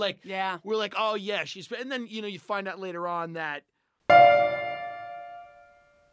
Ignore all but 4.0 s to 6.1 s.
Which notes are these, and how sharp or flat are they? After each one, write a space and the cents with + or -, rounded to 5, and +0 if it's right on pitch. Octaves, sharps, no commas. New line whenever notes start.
D5 -15 F5 +0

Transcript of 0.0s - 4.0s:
Like, Yeah. we're like, oh yeah, she's. And then you know, you find out later on that,